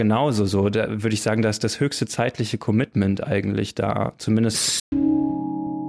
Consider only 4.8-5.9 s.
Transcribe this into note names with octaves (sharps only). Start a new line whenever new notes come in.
C#3 C#4 D#4
F#3 A3
C#3